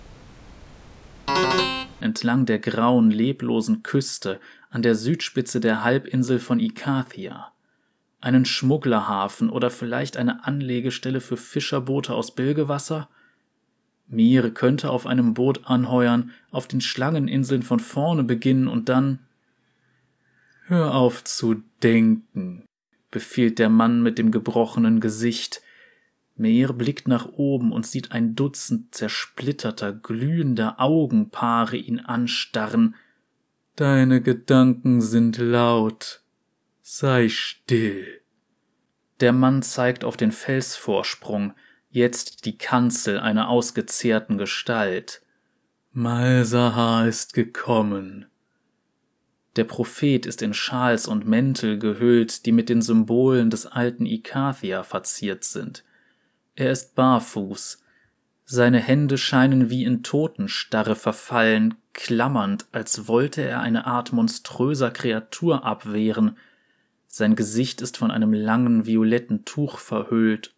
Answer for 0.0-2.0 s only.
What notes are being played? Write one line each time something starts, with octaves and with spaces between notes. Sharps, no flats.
C#3
F#3
C3
F#3
C4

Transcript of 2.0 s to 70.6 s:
entlang der grauen, leblosen Küste an der Südspitze der Halbinsel von Ikathia. Einen Schmugglerhafen oder vielleicht eine Anlegestelle für Fischerboote aus Bilgewasser? Meere könnte auf einem Boot anheuern, auf den Schlangeninseln von vorne beginnen und dann. Hör auf zu denken, befiehlt der Mann mit dem gebrochenen Gesicht, Meir blickt nach oben und sieht ein Dutzend zersplitterter, glühender Augenpaare ihn anstarren. Deine Gedanken sind laut. Sei still. Der Mann zeigt auf den Felsvorsprung, jetzt die Kanzel einer ausgezehrten Gestalt. Malsahar ist gekommen. Der Prophet ist in Schals und Mäntel gehüllt, die mit den Symbolen des alten Ikathia verziert sind. Er ist barfuß. Seine Hände scheinen wie in Totenstarre verfallen, klammernd, als wollte er eine Art monströser Kreatur abwehren. Sein Gesicht ist von einem langen violetten Tuch verhüllt